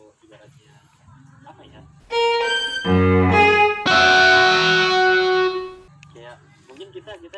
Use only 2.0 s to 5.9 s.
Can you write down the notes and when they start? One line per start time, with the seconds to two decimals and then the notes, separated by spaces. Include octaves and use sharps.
2.11 A#4
2.42 G6
2.83 F#2
3.31 G#4
3.87 F#4 E5